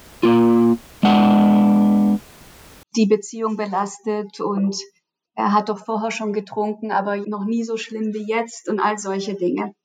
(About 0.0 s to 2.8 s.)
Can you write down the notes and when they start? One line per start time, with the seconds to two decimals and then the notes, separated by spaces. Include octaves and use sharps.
0.23 A#3 F4
1.03 G#3 B3 D4 F#5